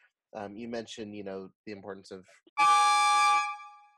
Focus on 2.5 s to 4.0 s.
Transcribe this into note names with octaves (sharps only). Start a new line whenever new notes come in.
G#5 D6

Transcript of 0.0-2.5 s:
um, you mentioned you know the importance of